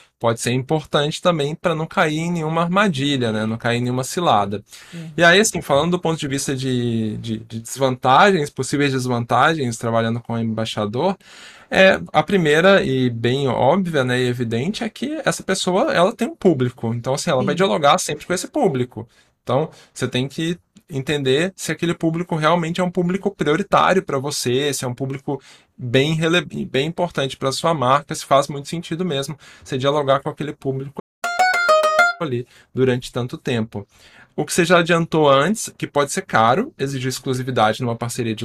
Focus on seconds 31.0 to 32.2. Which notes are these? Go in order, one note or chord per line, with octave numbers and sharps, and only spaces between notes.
F5
F#5
F5
D#5
D#5
F5